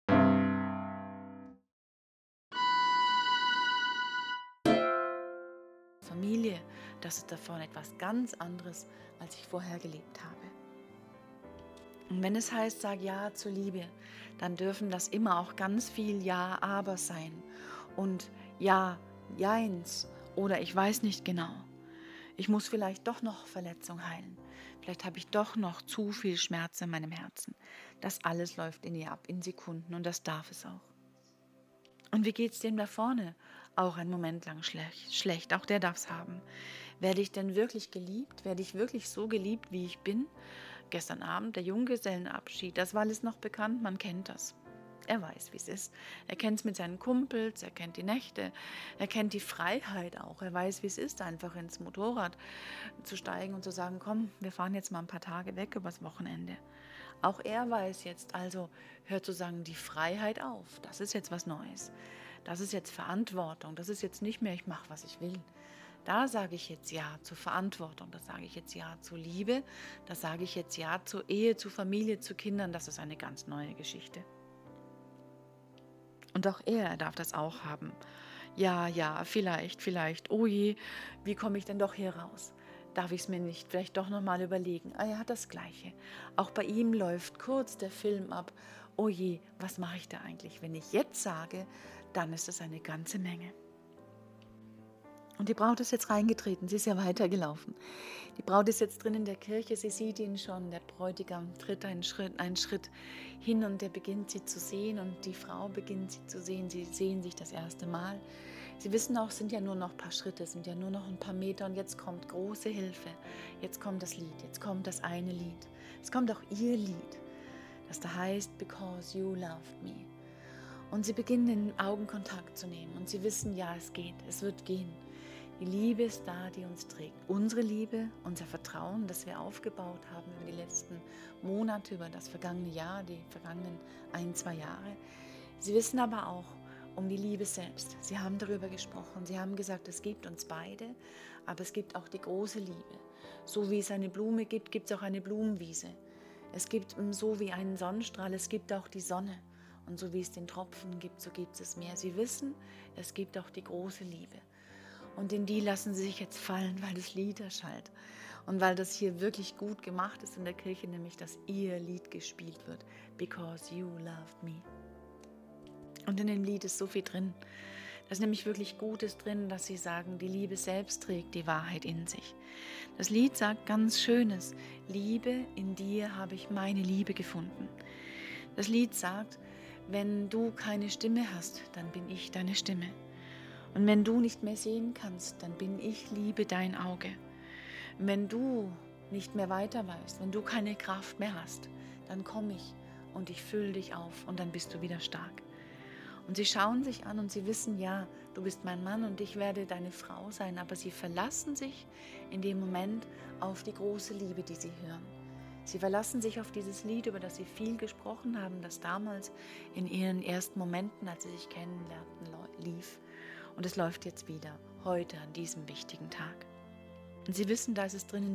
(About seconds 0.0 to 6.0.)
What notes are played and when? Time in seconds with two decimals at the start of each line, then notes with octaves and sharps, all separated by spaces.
0.09 G2 C3
2.54 B5 F#6
4.65 F4 C5 E5 G5